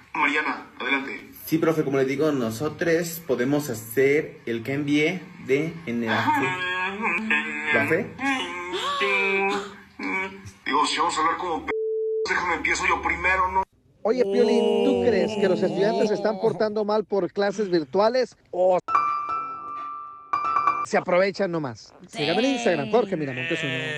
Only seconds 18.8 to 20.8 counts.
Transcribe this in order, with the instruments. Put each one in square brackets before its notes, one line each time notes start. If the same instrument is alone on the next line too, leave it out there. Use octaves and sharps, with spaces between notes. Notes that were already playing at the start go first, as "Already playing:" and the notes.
[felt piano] E6
D6
E6
D6
E6
D6
D6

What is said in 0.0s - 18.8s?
Mariana, adelante. Sí, profe, como les digo, nosotros podemos hacer el cambio de en el ¿Profe? Digo, si vamos a hablar como p... déjame empiezo yo primero, ¿no? Oye, Piolín, ¿tú crees que los estudiantes se están portando mal por clases virtuales o